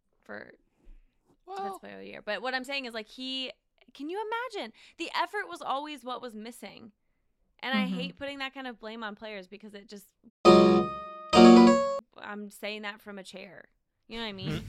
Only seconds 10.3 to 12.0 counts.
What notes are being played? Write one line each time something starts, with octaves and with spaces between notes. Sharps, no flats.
C#2 B2 F#3 D#5
A#2 F#3 A#3 D#4 D#5
C#5
B4
C#5